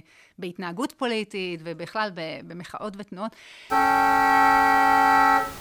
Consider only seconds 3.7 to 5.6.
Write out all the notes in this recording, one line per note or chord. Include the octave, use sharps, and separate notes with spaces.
C#4 A4 G5